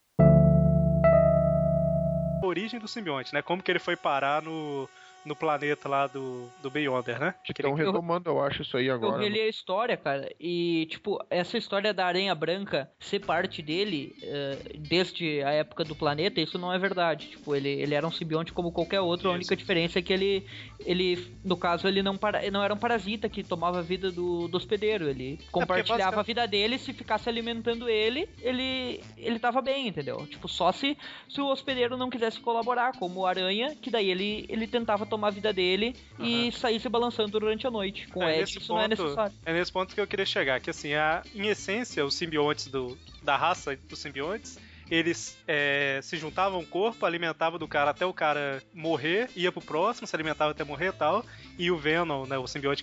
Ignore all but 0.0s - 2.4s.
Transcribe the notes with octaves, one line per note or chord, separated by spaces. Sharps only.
D2 D3 F3 E5
E5
D#5